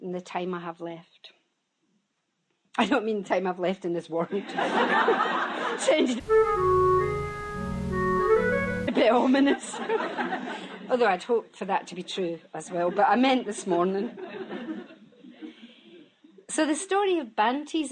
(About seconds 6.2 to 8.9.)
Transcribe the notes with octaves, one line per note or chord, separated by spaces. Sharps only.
A4
G#4
E2 C#3 E3 F#4
G#4
D#2 C#3 F#3 A3
F#4
G#4
A4
G#2 F#3 A3 B4
C#5
B4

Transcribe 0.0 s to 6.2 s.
in the time I have left. I don't mean the time I've left in this world. Sounded